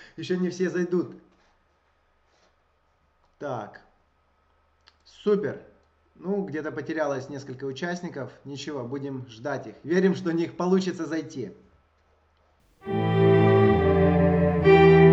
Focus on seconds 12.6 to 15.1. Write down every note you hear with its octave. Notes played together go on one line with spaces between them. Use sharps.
A2 E3 G4
F2 D3
E2 E3 G4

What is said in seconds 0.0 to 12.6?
еще не все зайдут. Так. Супер. Ну, где-то потерялось несколько участников. Ничего, будем ждать их. Верим, что у них получится зайти.